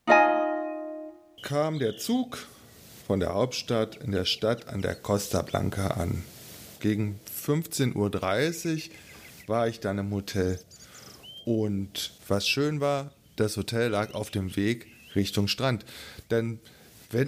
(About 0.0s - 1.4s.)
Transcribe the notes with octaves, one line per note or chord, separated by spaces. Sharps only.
D#4 F4 D#5 G#5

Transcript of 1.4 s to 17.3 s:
kam der Zug von der Hauptstadt in der Stadt an der Costa Blanca an. Gegen 15.30 Uhr war ich dann im Hotel. Und was schön war, das Hotel lag auf dem Weg Richtung Strand. Denn wenn